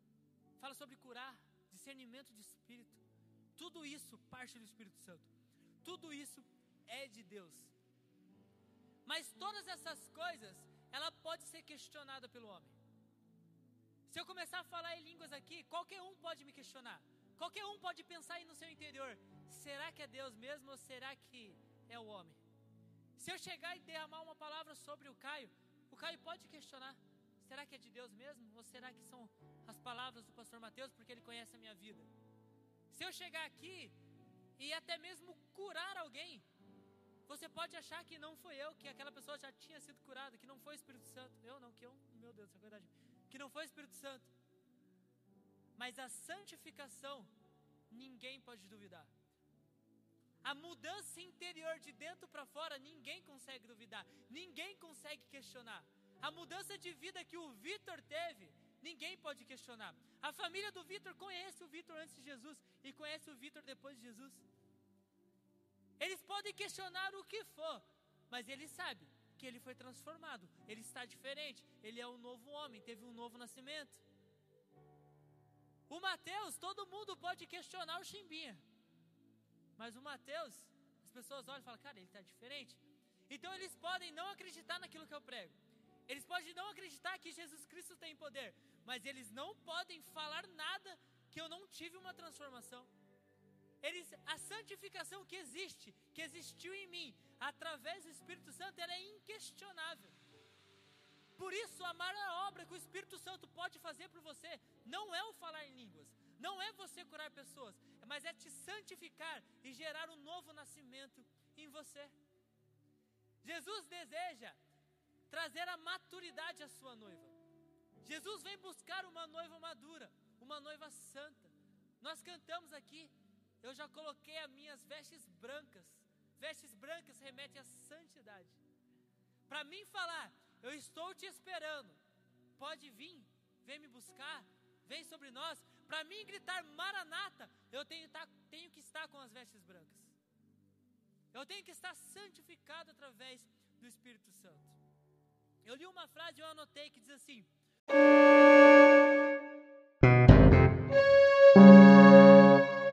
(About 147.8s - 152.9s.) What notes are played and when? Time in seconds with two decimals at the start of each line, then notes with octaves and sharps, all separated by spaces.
147.91 D4 C#5
150.03 B2
150.28 G#1 F#2 A2 C3
150.51 F2 C3
150.93 C#5
151.56 C#3 G3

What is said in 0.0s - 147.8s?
Fala sobre curar, discernimento de espírito. Tudo isso parte do Espírito Santo. Tudo isso é de Deus. Mas todas essas coisas, ela pode ser questionada pelo homem. Se eu começar a falar em línguas aqui, qualquer um pode me questionar. Qualquer um pode pensar aí no seu interior: será que é Deus mesmo ou será que é o homem? Se eu chegar e derramar uma palavra sobre o Caio, o Caio pode questionar: será que é de Deus mesmo ou será que são as palavras do pastor Mateus porque ele conhece a minha vida? Se eu chegar aqui e até mesmo curar alguém, você pode achar que não foi eu, que aquela pessoa já tinha sido curada, que não foi o Espírito Santo. Eu não, que eu, meu Deus, é verdade. Que não foi o Espírito Santo. Mas a santificação, ninguém pode duvidar. A mudança interior de dentro para fora, ninguém consegue duvidar, ninguém consegue questionar. A mudança de vida que o Vitor teve, ninguém pode questionar. A família do Vitor conhece o Vitor antes de Jesus e conhece o Vitor depois de Jesus. Eles podem questionar o que for, mas ele sabe que ele foi transformado, ele está diferente, ele é um novo homem, teve um novo nascimento. O Mateus, todo mundo pode questionar o Chimbinha. Mas o Mateus, as pessoas olham e falam, cara, ele está diferente. Então eles podem não acreditar naquilo que eu prego. Eles podem não acreditar que Jesus Cristo tem poder. Mas eles não podem falar nada que eu não tive uma transformação. Eles, a santificação que existe, que existiu em mim, através do Espírito Santo, ela é inquestionável. Por isso, a maior obra que o Espírito Santo pode fazer por você não é o falar em línguas, não é você curar pessoas, mas é te santificar e gerar um novo nascimento em você. Jesus deseja trazer a maturidade à sua noiva. Jesus vem buscar uma noiva madura, uma noiva santa. Nós cantamos aqui, eu já coloquei as minhas vestes brancas. Vestes brancas remetem à santidade. Para mim falar, eu estou te esperando. Pode vir, vem me buscar, vem sobre nós. Para mim gritar Maranata, eu tenho, tá, tenho que estar com as vestes brancas. Eu tenho que estar santificado através do Espírito Santo. Eu li uma frase, eu anotei que diz assim: